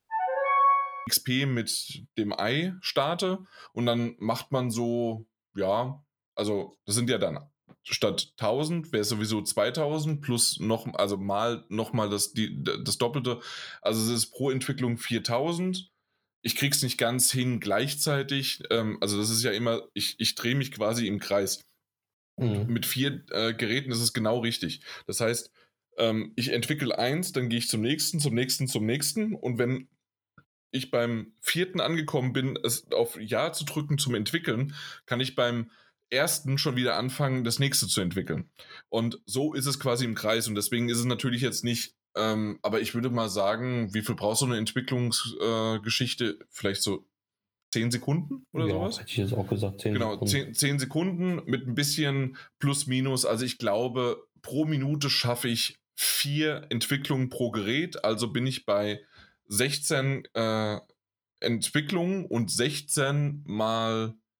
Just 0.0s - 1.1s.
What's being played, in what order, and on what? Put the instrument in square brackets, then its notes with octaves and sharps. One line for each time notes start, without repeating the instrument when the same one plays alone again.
[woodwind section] A5
F#5
C5
C#5
C#6